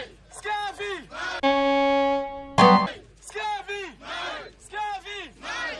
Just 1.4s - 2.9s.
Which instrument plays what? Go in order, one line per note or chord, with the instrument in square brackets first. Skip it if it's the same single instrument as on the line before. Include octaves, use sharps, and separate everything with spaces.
[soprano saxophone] C#4
[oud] F#3 G3 B3 [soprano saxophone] C6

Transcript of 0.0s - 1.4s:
Schiavi!